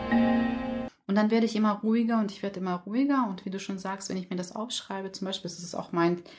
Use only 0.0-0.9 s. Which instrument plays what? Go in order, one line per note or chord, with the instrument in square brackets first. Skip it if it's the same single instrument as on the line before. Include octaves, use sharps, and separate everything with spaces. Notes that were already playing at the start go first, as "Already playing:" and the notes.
Already playing: [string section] C2 A#2 G#3 C4
[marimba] A#3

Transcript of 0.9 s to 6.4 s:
und dann werde ich immer ruhiger und ich werde immer ruhiger und wie du schon sagst, wenn ich mir das aufschreibe, zum Beispiel, ist auch mein,